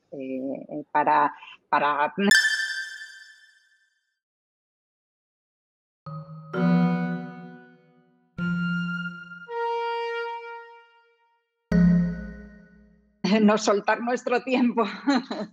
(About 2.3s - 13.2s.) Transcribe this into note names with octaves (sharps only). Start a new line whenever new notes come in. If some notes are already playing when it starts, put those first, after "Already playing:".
G6 A6
D#3
E3 F3 B3 F#4
F3 F6
A#4
A#1 F3 G#3 G#4 F#6 A#6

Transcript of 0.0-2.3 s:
eh, para, para